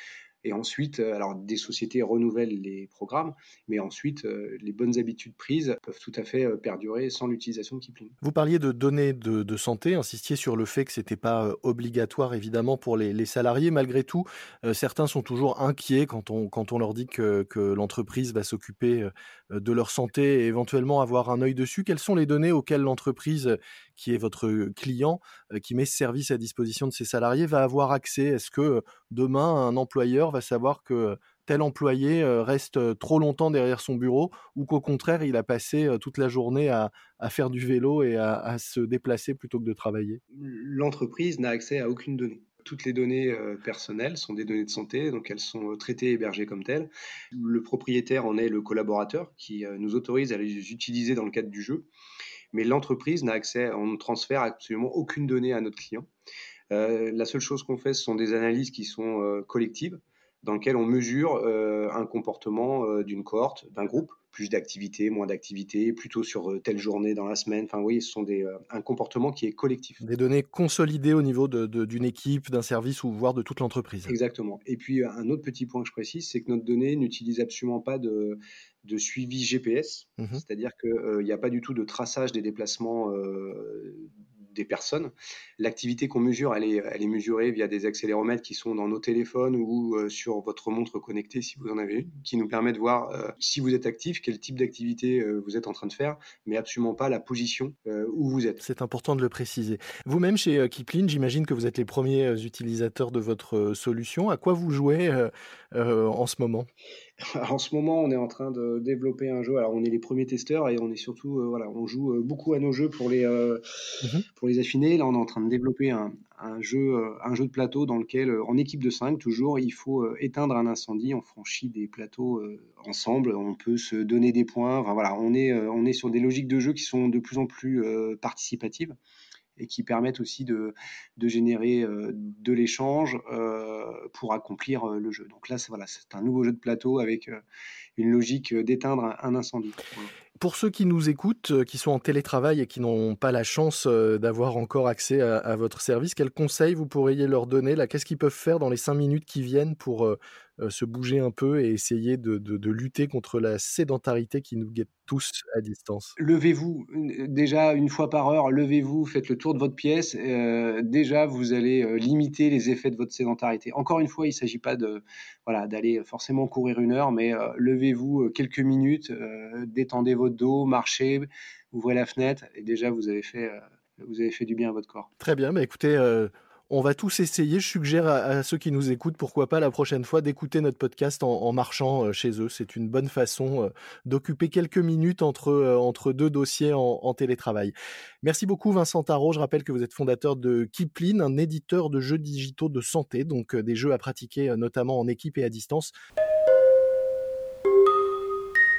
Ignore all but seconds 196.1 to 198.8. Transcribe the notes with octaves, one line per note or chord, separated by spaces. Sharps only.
D#5
C5
G4
D#6
A#6